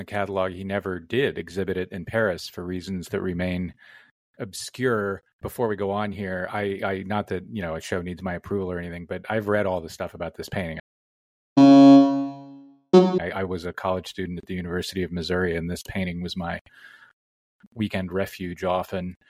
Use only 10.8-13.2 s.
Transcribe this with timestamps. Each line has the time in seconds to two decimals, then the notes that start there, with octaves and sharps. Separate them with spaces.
11.57 C#3
12.93 F#3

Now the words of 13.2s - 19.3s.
I, I, was a college student at the university of missouri and this painting was my weekend refuge often